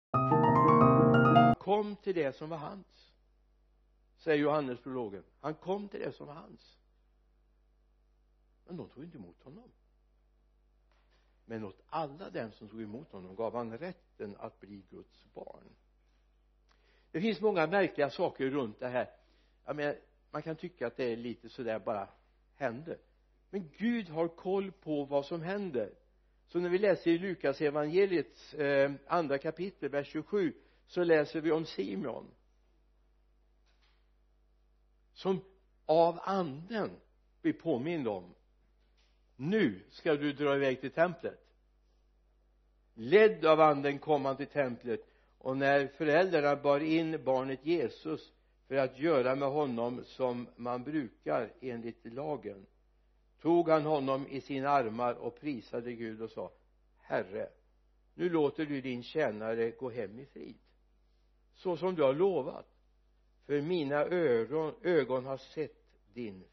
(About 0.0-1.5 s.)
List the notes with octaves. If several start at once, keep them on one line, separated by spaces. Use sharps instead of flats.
C3 D#6
D#3 A#3 A5
C3 A#5
C6
D#3 A#3 C#6
C3 D#6
D#3 A#3
C3 F6
D#6
D#3 A#3 F5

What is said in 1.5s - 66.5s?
kom till det som var hans säger Johannes prologen. Han kom till det som var hans. Men de tog inte emot honom. Men åt alla dem som tog emot honom gav han rätten att bli Guds barn. Det finns många märkliga saker runt det här. Jag menar man kan tycka att det är lite sådär bara händer. Men Gud har koll på vad som händer. Så när vi läser i Lukas evangeliets eh, andra kapitel vers 27 så läser vi om Simon som av anden blir påmind om nu ska du dra iväg till templet. Ledd av anden kom han till templet och när föräldrarna bar in barnet Jesus för att göra med honom som man brukar enligt lagen. Tog han honom i sina armar och prisade Gud och sa Herre nu låter du din tjänare gå hem i frid. Så som du har lovat. För mina ögon, ögon har sett din